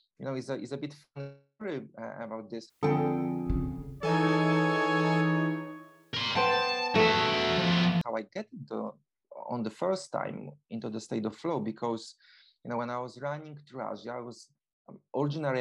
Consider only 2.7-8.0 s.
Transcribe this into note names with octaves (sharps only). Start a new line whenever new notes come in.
F2 D3 G#4 A4 G5
C#3
E3 D#4 G#4 A4 C#5 G#5
A#4 C6
B3 C5 G5 A5
A3 F#4 G#4 E5
F3 B3